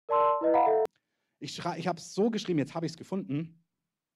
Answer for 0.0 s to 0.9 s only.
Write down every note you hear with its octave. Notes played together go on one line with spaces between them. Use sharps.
A#4 D5 A5 C6 E6
E4 B4 D#5
F5 F#5 A#5 B5
A4 E5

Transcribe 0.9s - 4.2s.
Ich, ich habe es so geschrieben, jetzt habe ich es gefunden.